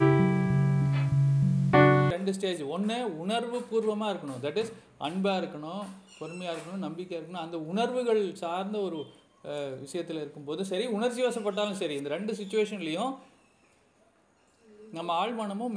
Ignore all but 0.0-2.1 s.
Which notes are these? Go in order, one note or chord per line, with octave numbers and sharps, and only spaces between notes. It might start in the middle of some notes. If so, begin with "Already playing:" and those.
Already playing: C#3 E4 G4
F#3
C#3
C#4
C#3
F#3
C#3 D4 F#4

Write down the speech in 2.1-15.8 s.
ரெண்டு ஸ்டேஜ் ஒன்று உணர்வு பூர்வமாக இருக்கணும். தட் இஸ் அன்பாக இருக்கணும் பொறுமையாக இருக்கணும் நம்பிக்கையாக இருக்கணும். அந்த உணர்வுகள் சார்ந்த ஒரு விஷயத்தில் இருக்கும்போது சரி உணர்ச்சி வசப்பட்டாலும் சரி இந்த ரெண்டு சுச்சுவேஷன்லேயும் நம்ம ஆழ்மனமும்